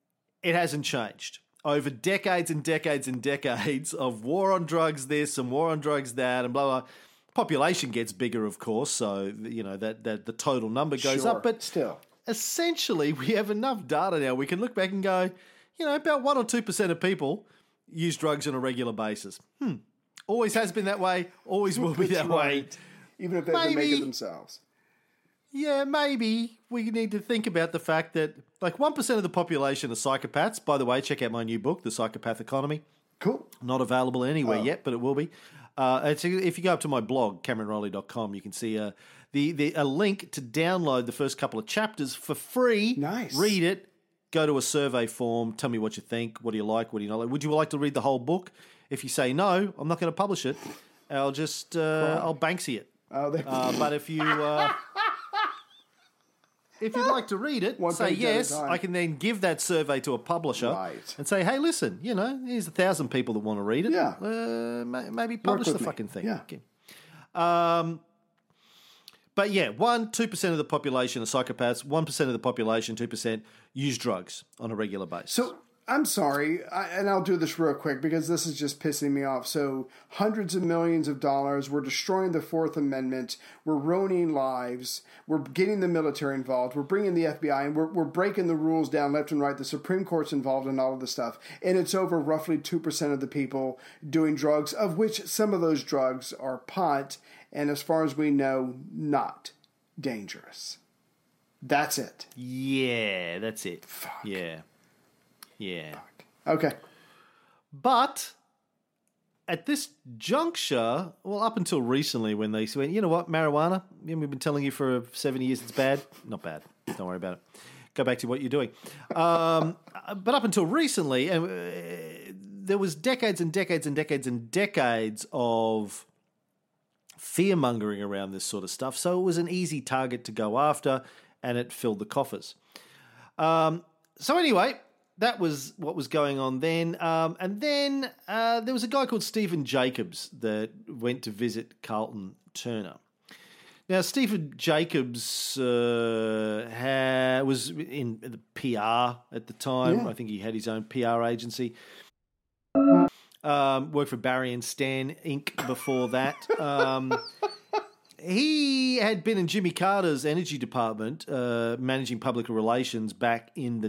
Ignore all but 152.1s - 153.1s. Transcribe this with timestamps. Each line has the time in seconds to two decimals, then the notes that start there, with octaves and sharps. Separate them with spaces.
152.75 C#4 E5
152.90 F3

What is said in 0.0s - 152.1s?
it hasn't changed. Over decades and decades and decades of war on drugs this and war on drugs that and blah blah. Population gets bigger, of course, so you know that that the total number goes Sure, up. But still. essentially, we have enough data now. We can look back and go, you know, about one or two percent of people use drugs on a regular basis. Hmm. Always has been that way. Always will be that That's way. Even if they have to make it themselves. Yeah, maybe we need to think about the fact that like one percent of the population are psychopaths. By the way, check out my new book, The Psychopath Economy. Cool. Not available anywhere Oh. yet, but it will be. Uh, it's, if you go up to my blog, CameronReilly.com, you can see uh, the, the a link to download the first couple of chapters for free. Nice. Read it. Go to a survey form. Tell me what you think. What do you like? What do you not like? Would you like to read the whole book? If you say no, I'm not going to publish it. I'll just uh, I'll Banksy it. Oh, Uh, but if you uh, if you'd like to read it, One say page at a yes. time. I can then give that survey to a publisher Right. and say, hey, listen, you know, here's a thousand people that want to read it. Yeah. uh, ma- maybe publish the me. fucking thing. Yeah. Okay. Um, but yeah, one two percent of the population are psychopaths. One percent of the population, two percent, use drugs on a regular basis. So I'm sorry, I, and I'll do this real quick because this is just pissing me off. So hundreds of millions of dollars, we're destroying the Fourth Amendment, we're ruining lives, we're getting the military involved, we're bringing the FBI, and we're, we're breaking the rules down left and right. The Supreme Court's involved in all of this stuff, and it's over roughly two percent of the people doing drugs, of which some of those drugs are pot, and as far as we know, not dangerous. That's it. yeah, that's it. Fuck. Yeah, yeah. Okay. But at this juncture, well, up until recently, when they went, you know what, marijuana, we've been telling you for 70 years it's bad. Not bad. Don't worry about it. Go back to what you're doing. Um, but up until recently, and uh, there was decades and decades and decades and decades of fear mongering around this sort of stuff. So it was an easy target to go after, and it filled the coffers. Um, so anyway, that was what was going on then. Um, and then uh, there was a guy called Stephen Jacobs that went to visit Carlton Turner. Now, Stephen Jacobs uh, ha- was in the PR at the time. Yeah. I think he had his own PR agency.